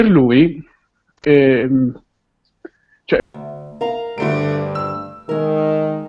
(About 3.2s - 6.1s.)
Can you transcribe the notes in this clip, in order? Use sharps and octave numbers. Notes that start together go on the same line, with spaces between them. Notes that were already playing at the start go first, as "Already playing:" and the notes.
D2
A#4 F5 A#5
D2 G2 D3 A3 D7
E6
D#3 G#3 A#4